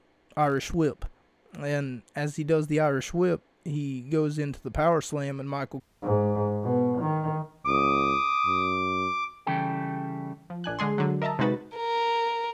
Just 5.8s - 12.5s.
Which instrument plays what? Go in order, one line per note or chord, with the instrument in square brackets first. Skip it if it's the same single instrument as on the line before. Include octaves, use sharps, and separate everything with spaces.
[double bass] G#2
B2
D#3
[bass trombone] C#2 [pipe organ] D6 [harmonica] D#6
[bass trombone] F#2
[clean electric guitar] C#3 E3 G3 A4 G5
[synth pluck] F3
A#1 D4 G#5 F#6
D3 G#3 G#4 C6
D3 F#3
A#4 D#5 E5 A5 A#5
C3 G#3 D#4 F#4 B4 A6
[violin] A#4